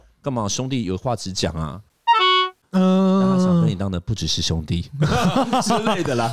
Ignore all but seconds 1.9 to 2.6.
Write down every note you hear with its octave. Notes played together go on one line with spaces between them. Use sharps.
A#5
A4
F#4